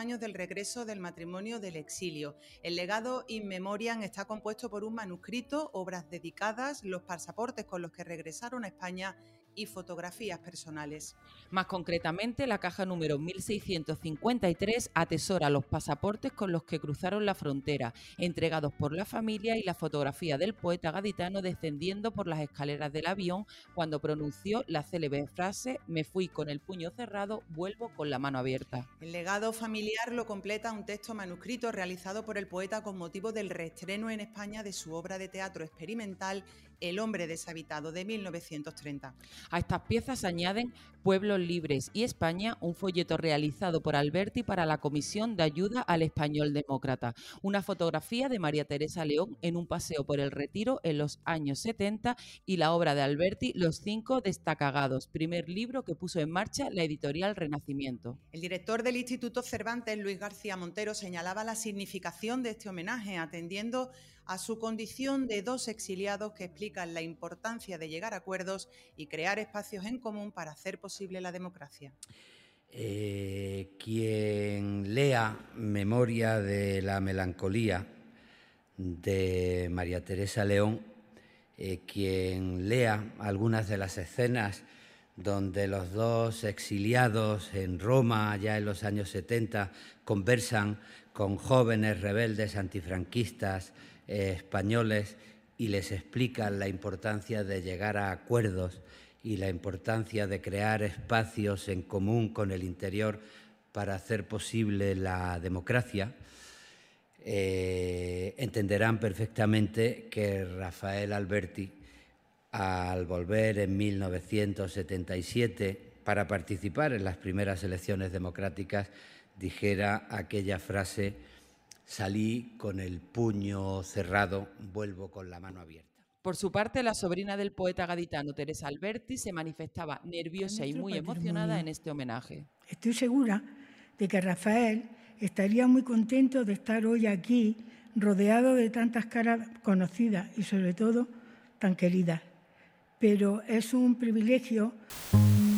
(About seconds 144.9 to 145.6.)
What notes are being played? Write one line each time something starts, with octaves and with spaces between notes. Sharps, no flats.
G#2 G#3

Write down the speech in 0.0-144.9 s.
años del regreso del matrimonio del exilio. El legado In Memoriam está compuesto por un manuscrito, obras dedicadas, los pasaportes con los que regresaron a España y fotografías personales. Más concretamente, la caja número 1653 atesora los pasaportes con los que cruzaron la frontera, entregados por la familia y la fotografía del poeta gaditano descendiendo por las escaleras del avión cuando pronunció la célebre frase Me fui con el puño cerrado, vuelvo con la mano abierta. El legado familiar lo completa un texto manuscrito realizado por el poeta con motivo del reestreno en España de su obra de teatro experimental El hombre deshabitado de 1930. A estas piezas se añaden Pueblos Libres y España, un folleto realizado por Alberti para la Comisión de Ayuda al Español Demócrata, una fotografía de María Teresa León en un paseo por el Retiro en los años 70 y la obra de Alberti Los cinco destacagados, primer libro que puso en marcha la editorial Renacimiento. El director del Instituto Cervantes, Luis García Montero, señalaba la significación de este homenaje, atendiendo a su condición de dos exiliados que explican la importancia de llegar a acuerdos y crear espacios en común para hacer posible la democracia. Eh, quien lea Memoria de la Melancolía de María Teresa León, eh, quien lea algunas de las escenas donde los dos exiliados en Roma, ya en los años 70, conversan con jóvenes rebeldes antifranquistas eh, españoles y les explican la importancia de llegar a acuerdos y la importancia de crear espacios en común con el interior para hacer posible la democracia, eh, entenderán perfectamente que Rafael Alberti, al volver en 1977 para participar en las primeras elecciones democráticas, dijera aquella frase, salí con el puño cerrado, vuelvo con la mano abierta. Por su parte, la sobrina del poeta gaditano Teresa Alberti se manifestaba nerviosa y muy emocionada en este homenaje. Estoy segura de que Rafael estaría muy contento de estar hoy aquí, rodeado de tantas caras conocidas y sobre todo tan queridas. Pero es un privilegio